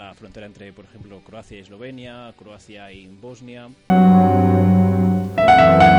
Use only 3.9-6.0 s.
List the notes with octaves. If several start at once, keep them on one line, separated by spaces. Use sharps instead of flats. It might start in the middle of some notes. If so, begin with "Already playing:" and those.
Already playing: G2 F#3 C4 F#5
F#2 E3 A3 C4 E5
F#5
E5
F#5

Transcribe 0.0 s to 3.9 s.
a la frontera entre, por ejemplo, Croacia y Eslovenia, Croacia y Bosnia,